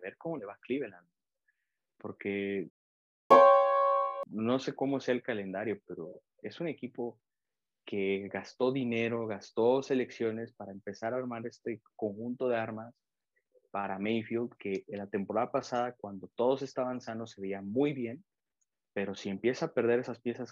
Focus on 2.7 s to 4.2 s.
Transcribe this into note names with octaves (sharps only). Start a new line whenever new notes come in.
C#5 G5 C6 D6